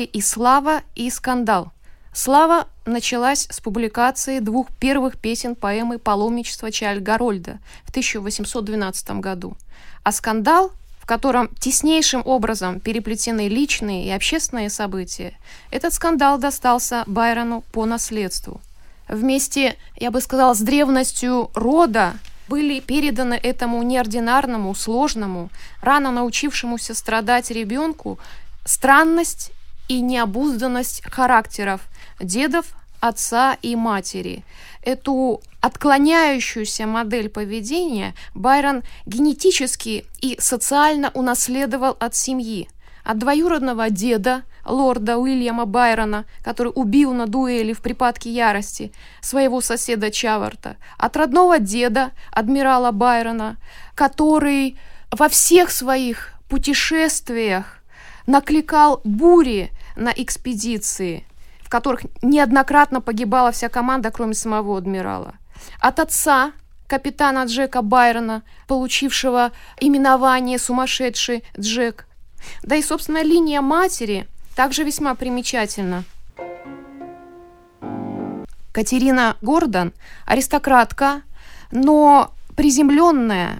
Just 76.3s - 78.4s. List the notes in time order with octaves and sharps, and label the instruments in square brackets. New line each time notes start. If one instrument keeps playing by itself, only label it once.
[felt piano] F4 C5 C7
C#4
F4
[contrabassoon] G1 [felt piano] A2
[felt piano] A#2 F3 A3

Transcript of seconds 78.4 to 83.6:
Катерина Гордон– аристократка, но приземленная,